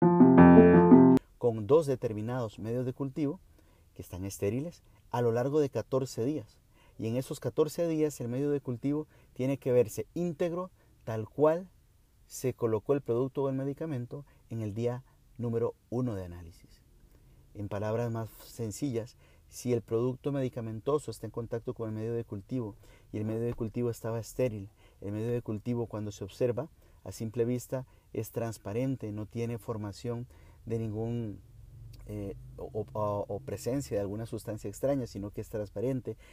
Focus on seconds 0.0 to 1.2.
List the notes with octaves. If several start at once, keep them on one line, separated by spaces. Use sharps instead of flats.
F3
C3
F2
A3
F3
C3